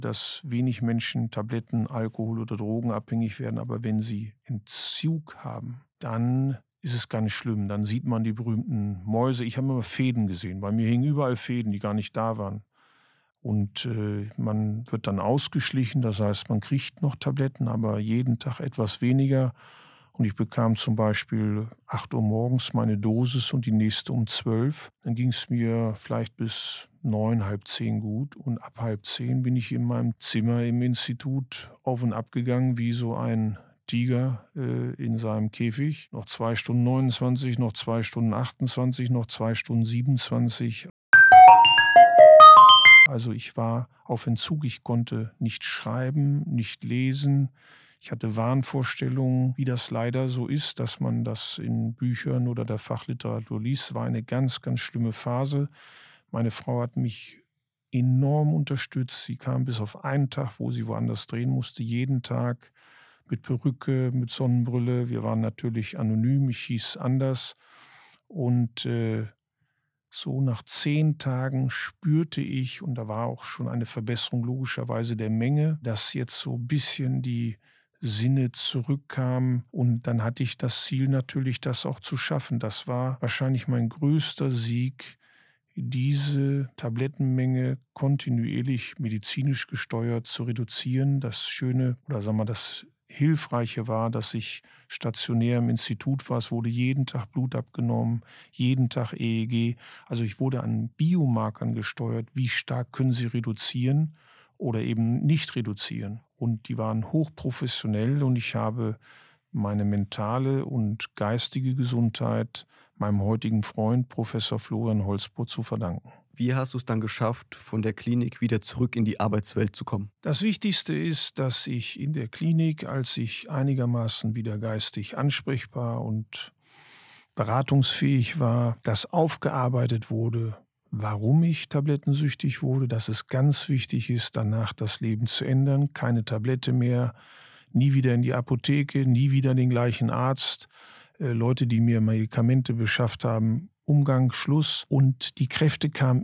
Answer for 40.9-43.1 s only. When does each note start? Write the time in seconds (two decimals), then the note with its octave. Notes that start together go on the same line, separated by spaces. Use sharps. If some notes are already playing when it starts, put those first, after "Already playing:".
41.13 G6
41.32 F#5
41.48 A#5
41.65 F7
41.78 G#6
41.96 F5
42.19 D#5
42.40 D#6
42.57 C6
42.69 G7
42.85 C7